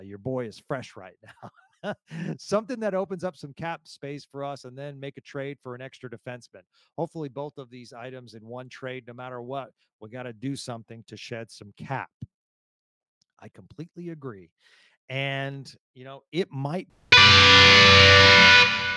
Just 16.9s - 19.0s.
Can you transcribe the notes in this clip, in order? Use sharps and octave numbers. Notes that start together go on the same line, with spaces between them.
B4 D5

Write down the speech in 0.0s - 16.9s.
your boy is fresh right now. something that opens up some cap space for us and then make a trade for an extra defenseman. Hopefully, both of these items in one trade, no matter what, we got to do something to shed some cap. I completely agree. And, you know, it might